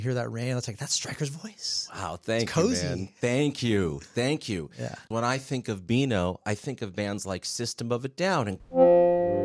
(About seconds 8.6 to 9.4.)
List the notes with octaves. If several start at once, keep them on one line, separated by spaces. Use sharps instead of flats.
F3 C4
G2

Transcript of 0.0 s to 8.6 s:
hear that rain it's like that's Stryker's voice Wow, thank It's you, cozy. man. Thank you, thank you. Yeah. When I think of Beno, I think of bands like System of a Down and